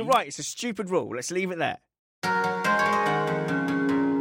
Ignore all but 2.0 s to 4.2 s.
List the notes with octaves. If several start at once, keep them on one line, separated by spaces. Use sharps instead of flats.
F#3 A#4
F#3
G#3 C5
C#5
G#3
D#5
D#3 F#5
F2
C#3
C#3
A#2